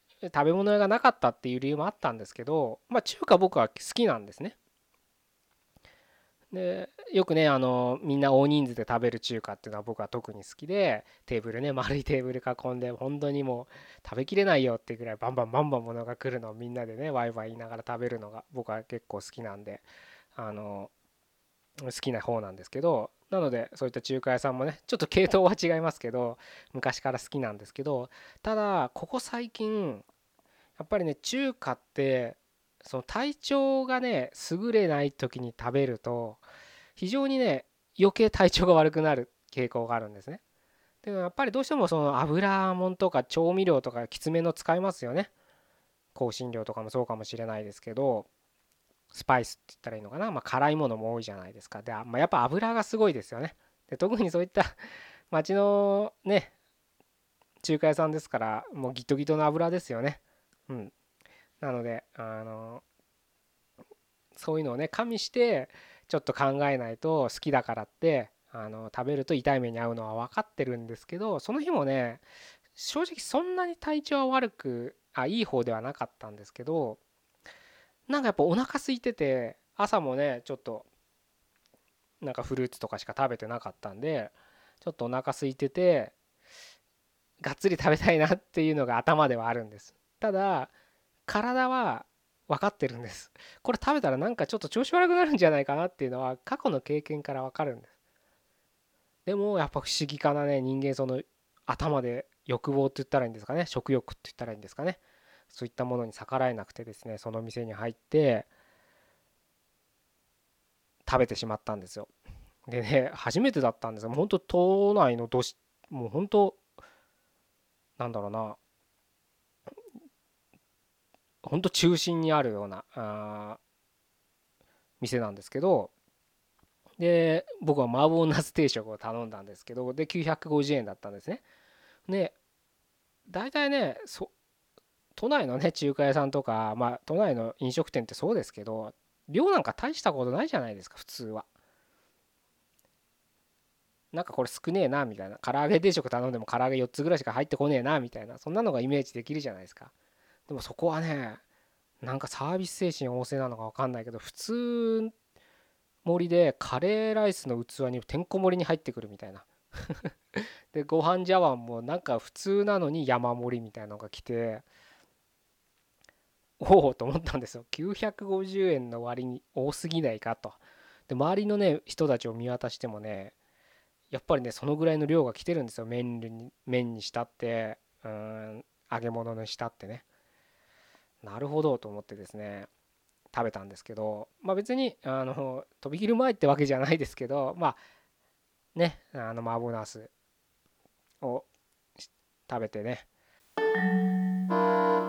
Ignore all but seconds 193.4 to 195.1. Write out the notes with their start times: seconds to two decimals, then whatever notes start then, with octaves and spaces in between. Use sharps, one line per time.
193.57 A4
193.75 F#3 G3
194.50 D4 E4 F4 A#4